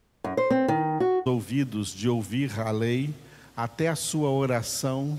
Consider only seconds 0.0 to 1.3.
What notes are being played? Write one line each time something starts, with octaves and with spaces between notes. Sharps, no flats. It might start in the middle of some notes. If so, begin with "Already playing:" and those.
F#2
C5
C4
D#3
F#4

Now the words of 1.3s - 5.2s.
ouvidos de ouvir a lei, até a sua oração